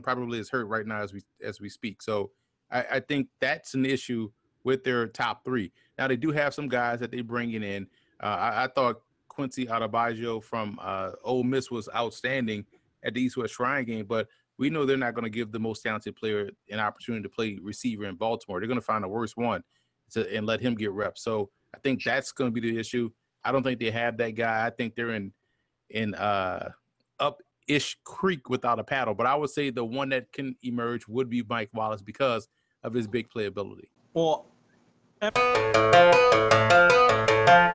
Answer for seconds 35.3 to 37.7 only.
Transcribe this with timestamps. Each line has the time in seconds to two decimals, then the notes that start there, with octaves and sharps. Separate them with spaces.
35.36 B3
35.55 A2
35.74 A2
35.93 F3
36.13 B3
36.32 A2
36.51 A2
36.70 F3
36.90 B3
37.09 A2
37.28 A2
37.47 F3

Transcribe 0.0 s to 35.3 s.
probably is hurt right now as we as we speak. So, I, I think that's an issue with their top three. Now they do have some guys that they bringing in. Uh, I, I, thought Quincy Adeboyejo from uh, Ole Miss was outstanding at the East West Shrine game, but we know they're not going to give the most talented player an opportunity to play receiver in Baltimore. They're going to find the worst one to, and let him get reps. So I think that's going to be the issue. I don't think they have that guy. I think they're in in uh, up ish creek without a paddle. But I would say the one that can emerge would be Mike Wallace because of his big playability. Well, I